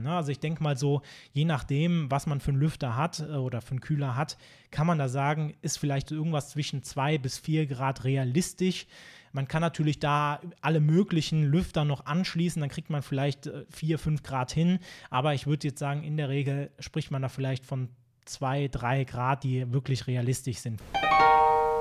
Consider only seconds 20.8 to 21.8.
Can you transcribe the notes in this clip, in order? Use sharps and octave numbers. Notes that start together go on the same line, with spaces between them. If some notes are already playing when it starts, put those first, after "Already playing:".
G5
D#5
C#6
A#4